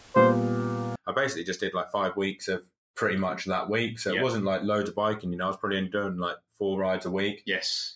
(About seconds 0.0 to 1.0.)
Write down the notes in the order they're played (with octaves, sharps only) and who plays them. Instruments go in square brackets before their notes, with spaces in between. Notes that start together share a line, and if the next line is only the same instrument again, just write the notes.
[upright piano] A#2 G3 B3 [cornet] C5